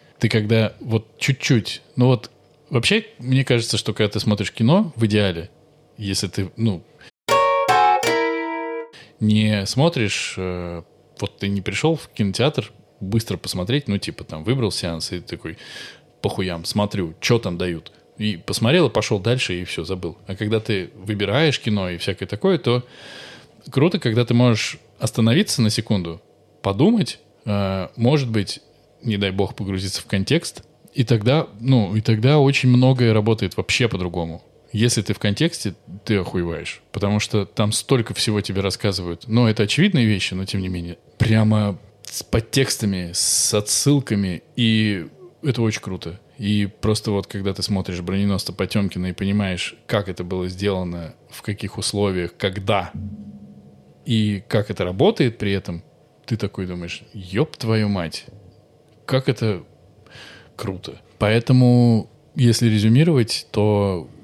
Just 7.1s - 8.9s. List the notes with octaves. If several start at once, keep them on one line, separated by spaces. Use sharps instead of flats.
A#4 C#5
F#4 A4 C5 G#5
E4 A#4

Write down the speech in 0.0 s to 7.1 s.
ты когда вот чуть-чуть, ну вот вообще мне кажется, что когда ты смотришь кино, в идеале, если ты, ну,